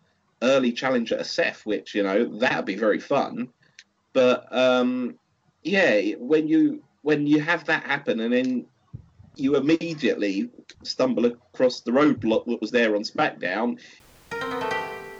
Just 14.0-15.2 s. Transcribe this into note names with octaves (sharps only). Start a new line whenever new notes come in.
A#4
C4
B3
A3
G4